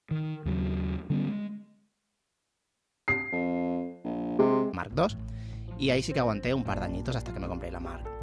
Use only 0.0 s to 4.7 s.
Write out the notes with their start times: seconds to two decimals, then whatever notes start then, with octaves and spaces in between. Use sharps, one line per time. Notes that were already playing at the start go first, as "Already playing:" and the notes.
0.11 D#3
0.45 D#2 C#3 F#3
1.10 D3 G3 B3 C#4
1.28 G#3
3.08 C7
3.32 F2
4.04 A#1
4.39 C3 G#3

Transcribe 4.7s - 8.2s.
Mark II, y ahí sí que aguanté un par de añitos hasta que me compré la Mark,